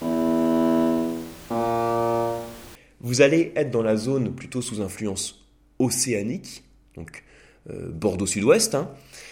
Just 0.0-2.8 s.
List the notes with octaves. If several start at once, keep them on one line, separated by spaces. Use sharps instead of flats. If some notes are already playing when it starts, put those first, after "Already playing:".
E2
A#2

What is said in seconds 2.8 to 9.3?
vous allez être dans la zone plutôt sous influence océanique, donc euh, Bordeaux sud-ouest. Hein.